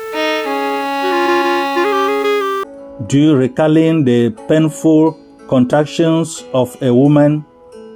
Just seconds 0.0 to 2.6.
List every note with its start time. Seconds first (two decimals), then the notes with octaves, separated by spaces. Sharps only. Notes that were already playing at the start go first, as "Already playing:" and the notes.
Already playing: A4
0.14 D#4
0.46 C#4 G#4
1.03 F#4
1.11 F4
1.28 F4
1.44 F4
1.76 F4
1.84 G#4
1.92 G4
2.08 G#4
2.24 G#4
2.41 G4